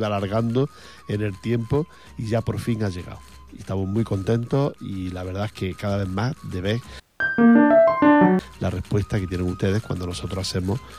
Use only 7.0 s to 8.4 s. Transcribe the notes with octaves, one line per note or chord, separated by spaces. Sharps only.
G6
A#3
D4
E5
C6
D4
F#3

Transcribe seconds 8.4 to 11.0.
la respuesta que tienen ustedes cuando nosotros hacemos